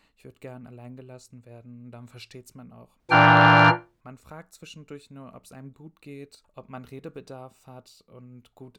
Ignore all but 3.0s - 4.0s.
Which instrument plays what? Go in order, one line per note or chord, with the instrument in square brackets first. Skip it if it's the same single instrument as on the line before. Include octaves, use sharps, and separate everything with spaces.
[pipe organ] A#2 E3 D4 G5 F6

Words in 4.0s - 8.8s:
Man fragt zwischendurch nur, ob es einem gut geht, ob man Redebedarf hat und gut